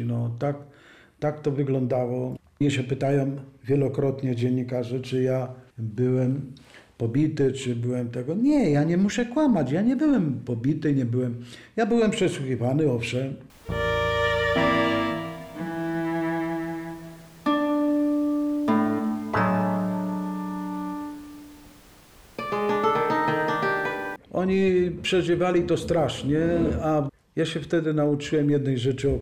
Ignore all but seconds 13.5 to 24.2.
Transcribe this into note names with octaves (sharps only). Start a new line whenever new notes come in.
A1 E2 A#4 D5
G#1 E3 A#3 C4 E4
E3
D4
A2
A2 F#3 G#3 A3 D4 A4 A5 B5
D5
G#3
D4
A4
D#3
D#4
D#3
D4
G4
B4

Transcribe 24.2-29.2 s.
Oni przeżywali to strasznie, a ja się wtedy nauczyłem jednej rzeczy.